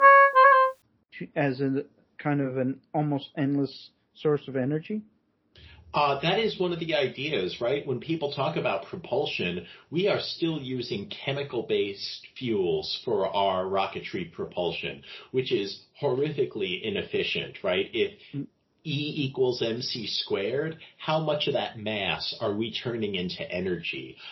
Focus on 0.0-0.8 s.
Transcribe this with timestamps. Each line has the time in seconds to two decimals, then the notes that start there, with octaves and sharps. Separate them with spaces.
0.02 C#5
0.35 C5
0.44 C#5
0.52 C5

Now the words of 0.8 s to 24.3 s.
to, as a kind of an almost endless source of energy? Uh, that is one of the ideas, right? When people talk about propulsion, we are still using chemical-based fuels for our rocketry propulsion, which is horrifically inefficient, right? If mm. E equals mc squared, how much of that mass are we turning into energy?